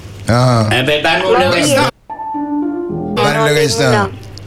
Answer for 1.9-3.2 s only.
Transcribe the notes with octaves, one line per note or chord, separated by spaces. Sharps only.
A5
D4
F4
E1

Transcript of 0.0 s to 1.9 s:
Ah. Eh ben, nous, le restant.